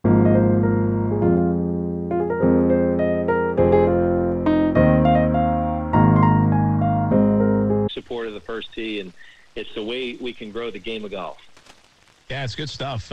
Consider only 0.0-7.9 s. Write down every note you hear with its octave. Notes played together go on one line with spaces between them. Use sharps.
G#1 G#2 F3 A#3
D#5
C5
A#4
G#4
F2 F3 G#3 F4
F4
F4
G#4
A#4
F2 F3 G#3 C4
C5
D#5
A#4
F1 F2 F3 C4 G#4
G#4
F4
D#4
D#2 D#3 C4 D#5
F5
D#5
F5
G#1 G#2 D#3 A#3 A#5
C6
A#5
G#5
F5
G#1 G#2 G#3 C4 D#5
A#4
G#4